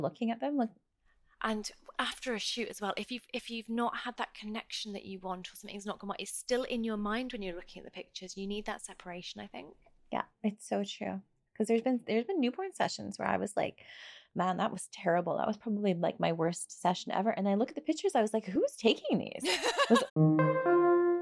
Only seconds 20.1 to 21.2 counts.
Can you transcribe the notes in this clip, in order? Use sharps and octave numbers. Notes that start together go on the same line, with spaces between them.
D#3
C5
F4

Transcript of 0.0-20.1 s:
looking at them like and after a shoot as well if you've if you've not had that connection that you want or something's not gone well it's still in your mind when you're looking at the pictures. You need that separation i think. Yeah it's so true. Because there's been there's been newborn sessions where i was like man that was terrible. That was probably like my worst session ever. And i look at the pictures i was like who's taking these? Was,